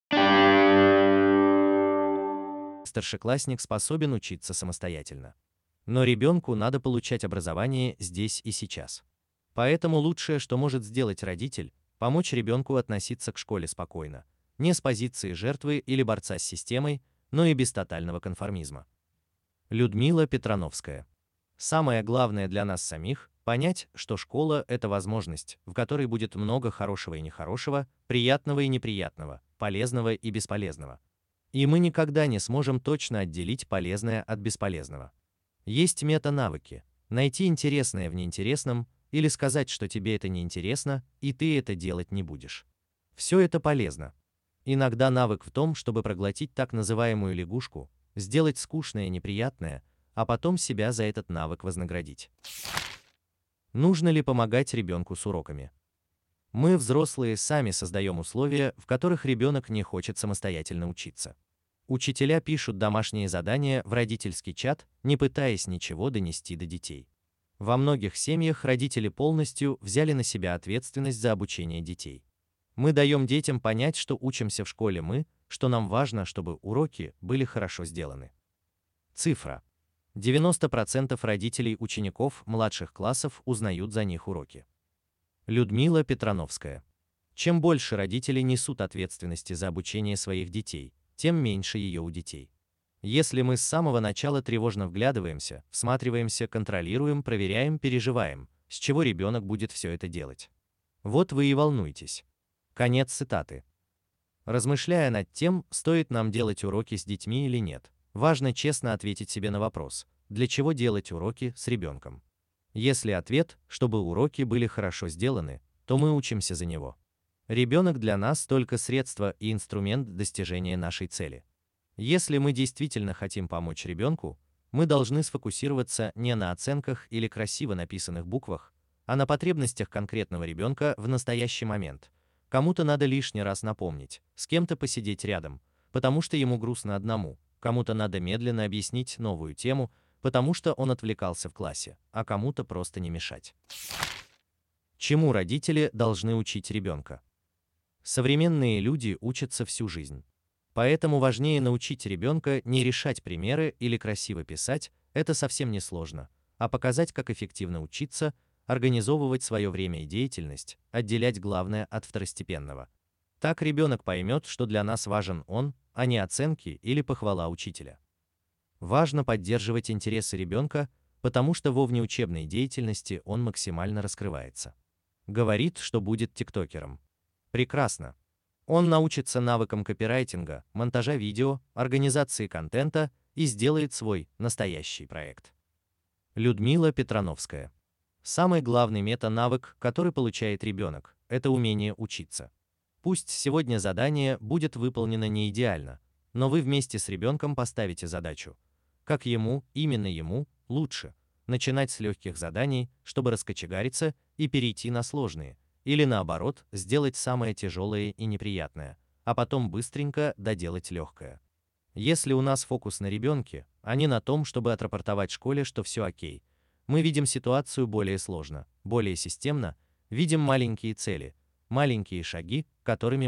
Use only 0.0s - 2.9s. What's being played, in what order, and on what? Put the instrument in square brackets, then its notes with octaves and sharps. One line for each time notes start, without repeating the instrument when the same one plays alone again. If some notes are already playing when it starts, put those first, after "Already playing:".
[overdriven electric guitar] D4 G4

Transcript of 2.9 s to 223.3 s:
старшеклассник способен учиться самостоятельно. Но ребенку надо получать образование здесь и сейчас. Поэтому лучшее, что может сделать родитель, помочь ребенку относиться к школе спокойно, не с позиции жертвы или борца с системой, но и без тотального конформизма. Людмила Петрановская. Самое главное для нас самих– понять, что школа– это возможность, в которой будет много хорошего и нехорошего, приятного и неприятного, полезного и бесполезного. И мы никогда не сможем точно отделить полезное от бесполезного. Есть мета-навыки– найти интересное в неинтересном или сказать, что тебе это неинтересно, и ты это делать не будешь. Все это полезно, Иногда навык в том, чтобы проглотить так называемую лягушку, сделать скучное и неприятное, а потом себя за этот навык вознаградить. Нужно ли помогать ребенку с уроками? Мы, взрослые, сами создаем условия, в которых ребенок не хочет самостоятельно учиться. Учителя пишут домашние задания в родительский чат, не пытаясь ничего донести до детей. Во многих семьях родители полностью взяли на себя ответственность за обучение детей. Мы даем детям понять, что учимся в школе мы, что нам важно, чтобы уроки были хорошо сделаны. Цифра. 90% родителей учеников младших классов узнают за них уроки. Людмила Петрановская. Чем больше родители несут ответственности за обучение своих детей, тем меньше ее у детей. Если мы с самого начала тревожно вглядываемся, всматриваемся, контролируем, проверяем, переживаем, с чего ребенок будет все это делать? Вот вы и волнуетесь. Конец цитаты. Размышляя над тем, стоит нам делать уроки с детьми или нет, важно честно ответить себе на вопрос, для чего делать уроки с ребенком. Если ответ, чтобы уроки были хорошо сделаны, то мы учимся за него. Ребенок для нас только средство и инструмент достижения нашей цели. Если мы действительно хотим помочь ребенку, мы должны сфокусироваться не на оценках или красиво написанных буквах, а на потребностях конкретного ребенка в настоящий момент– Кому-то надо лишний раз напомнить, с кем-то посидеть рядом, потому что ему грустно одному, кому-то надо медленно объяснить новую тему, потому что он отвлекался в классе, а кому-то просто не мешать. Чему родители должны учить ребенка? Современные люди учатся всю жизнь. Поэтому важнее научить ребенка не решать примеры или красиво писать, это совсем не сложно, а показать, как эффективно учиться– организовывать свое время и деятельность, отделять главное от второстепенного. Так ребенок поймет, что для нас важен он, а не оценки или похвала учителя. Важно поддерживать интересы ребенка, потому что во внеучебной деятельности он максимально раскрывается. Говорит, что будет тиктокером. Прекрасно. Он научится навыкам копирайтинга, монтажа видео, организации контента и сделает свой настоящий проект. Людмила Петрановская Самый главный мета-навык, который получает ребенок, это умение учиться. Пусть сегодня задание будет выполнено не идеально, но вы вместе с ребенком поставите задачу. Как ему, именно ему, лучше начинать с легких заданий, чтобы раскочегариться и перейти на сложные, или наоборот, сделать самое тяжелое и неприятное, а потом быстренько доделать легкое. Если у нас фокус на ребенке, а не на том, чтобы отрапортовать школе, что все окей, мы видим ситуацию более сложно, более системно, видим маленькие цели, маленькие шаги, которыми